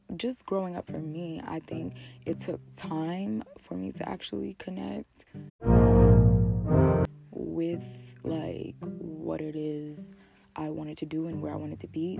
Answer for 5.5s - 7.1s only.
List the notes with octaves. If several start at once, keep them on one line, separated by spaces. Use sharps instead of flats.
A#1 G#2 F3 A#3
F2 C3 D#3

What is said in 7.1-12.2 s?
with like what it is I wanted to do and where I wanted to be.